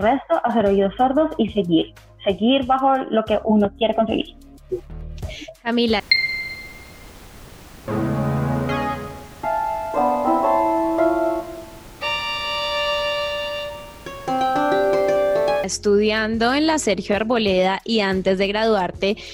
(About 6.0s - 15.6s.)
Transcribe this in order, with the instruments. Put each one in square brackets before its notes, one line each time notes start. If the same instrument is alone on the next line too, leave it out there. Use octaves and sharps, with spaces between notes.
[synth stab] C7
[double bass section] E2 C#3 G#3 [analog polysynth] A2
[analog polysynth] C#4 G#4 D#5
[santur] E5 F5 G#5 A5
B3 D4 C5
C4 E4
C#5 A5 C6
F4 E5 F5
[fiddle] D5 A#5
[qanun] C#5
C4
G5
D4
G4
C5
D5
A3
G#5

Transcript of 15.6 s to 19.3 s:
estudiando en la Sergio Arboleda y antes de graduarte